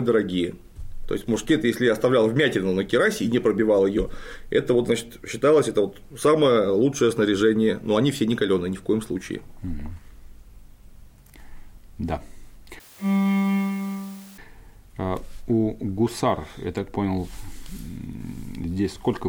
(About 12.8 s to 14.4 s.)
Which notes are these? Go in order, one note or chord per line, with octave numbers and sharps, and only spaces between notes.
G3